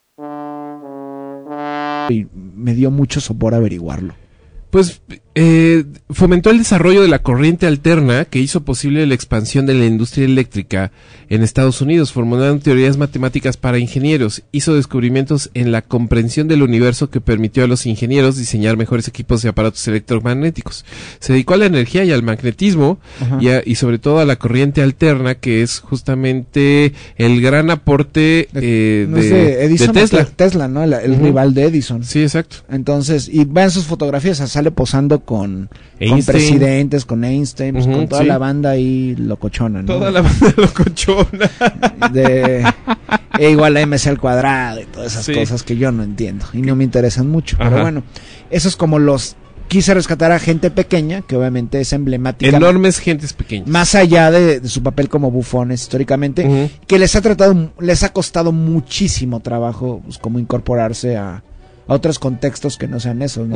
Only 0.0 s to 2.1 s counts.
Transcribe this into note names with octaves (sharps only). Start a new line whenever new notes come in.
D3
C#3
D3